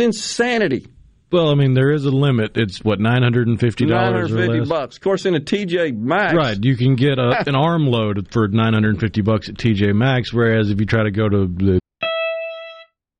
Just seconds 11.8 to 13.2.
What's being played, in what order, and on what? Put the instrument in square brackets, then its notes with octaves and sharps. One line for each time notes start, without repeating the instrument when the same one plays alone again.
[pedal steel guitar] E5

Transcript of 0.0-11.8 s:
insanity. Well, I mean, there is a limit. It's what nine hundred and fifty dollars or less. bucks. Of course, in a TJ Maxx, right? You can get a, an arm load for nine hundred and fifty bucks at TJ Maxx. Whereas if you try to go to the,